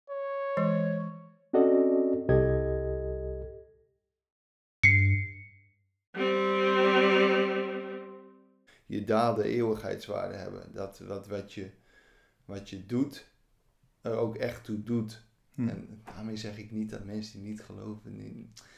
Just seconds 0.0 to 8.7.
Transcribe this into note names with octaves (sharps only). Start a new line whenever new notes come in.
C#5
E3 G#3
C4 C#4 F#4 A4 D5 D#5
C2 G4 A4 D#5 G#6
G2 C7 C#7
G3 C4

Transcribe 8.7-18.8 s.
je daden eeuwigheidswaarde hebben. Dat, dat wat, je, wat je doet, er ook echt toe doet. Hm. En daarmee zeg ik niet dat mensen die niet geloven, niet,